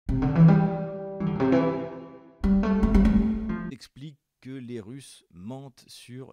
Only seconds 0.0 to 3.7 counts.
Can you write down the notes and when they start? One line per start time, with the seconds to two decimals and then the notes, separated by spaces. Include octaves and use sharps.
0.09 C3
0.22 D3
0.35 E3
0.48 G3
1.20 E3
1.26 D3
1.35 A#2
1.40 C3
1.52 E3
2.44 G3
2.63 A3
2.83 A3
2.94 G3
3.05 A3
3.49 F3